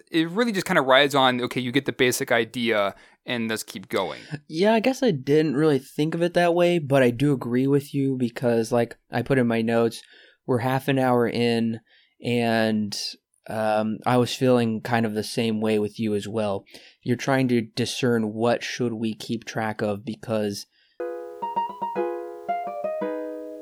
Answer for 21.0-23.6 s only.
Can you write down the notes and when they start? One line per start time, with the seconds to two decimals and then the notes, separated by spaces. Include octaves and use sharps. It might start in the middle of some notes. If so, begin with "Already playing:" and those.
Already playing: F4 G#4 B4 G#5
21.42 A#5
21.56 A#5
21.69 B5
21.82 A#5
21.95 F4 G#4 B4 G#5
22.49 F5
22.67 D5
22.84 D#5
23.01 D#4 G#4 B4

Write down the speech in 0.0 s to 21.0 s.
It really just kind of rides on okay, you get the basic idea and let's keep going. Yeah, I guess I didn't really think of it that way, but I do agree with you because, like I put in my notes, we're half an hour in and um, I was feeling kind of the same way with you as well. You're trying to discern what should we keep track of because uh,